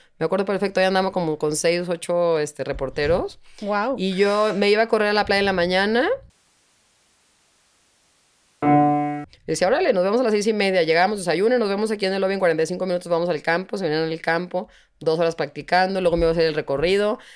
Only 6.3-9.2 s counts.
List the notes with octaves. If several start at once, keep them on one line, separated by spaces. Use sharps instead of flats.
D3